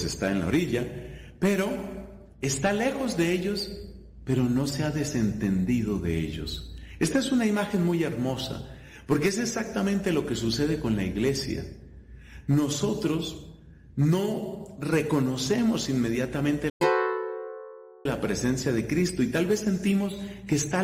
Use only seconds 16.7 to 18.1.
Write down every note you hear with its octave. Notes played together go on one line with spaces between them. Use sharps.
F#4 A4 B4 C5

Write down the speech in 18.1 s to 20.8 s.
la presencia de Cristo y tal vez sentimos que está